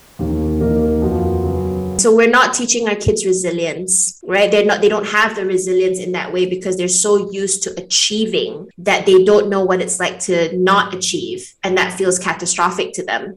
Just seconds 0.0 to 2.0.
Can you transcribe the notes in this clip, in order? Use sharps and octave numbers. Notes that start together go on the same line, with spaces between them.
D#2 D#3 A#3
D#2 D#3 A#3 D#4 A#4
F2 F3 B3 F#4
C#3 F#3 B3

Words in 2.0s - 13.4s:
So we're not teaching our kids resilience, right? They're not, they don't have the resilience in that way because they're so used to achieving that they don't know what it's like to not achieve. And that feels catastrophic to them.